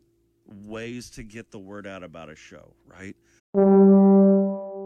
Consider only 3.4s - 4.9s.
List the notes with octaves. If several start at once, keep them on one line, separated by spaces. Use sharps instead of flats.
G3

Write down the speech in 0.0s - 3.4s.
ways to get the word out about a show, right?